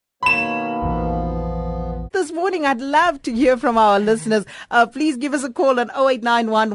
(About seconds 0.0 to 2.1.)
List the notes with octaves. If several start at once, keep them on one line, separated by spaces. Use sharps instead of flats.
B2 D#3 A#3 C#5 B5 E7
A#1 F2 E3 F3 B3